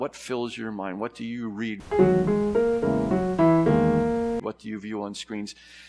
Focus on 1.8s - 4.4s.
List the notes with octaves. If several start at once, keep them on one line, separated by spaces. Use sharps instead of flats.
G#4
E2 D#3 F#3 G#3 F#4
G#3 G#4
A#3 A#4
E2 C#3 E3 G#3 A#3 A#4
F#3 F#4
E3 E4
E2 D#3 G#3 A#3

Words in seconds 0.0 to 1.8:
What fills your mind? What do you read?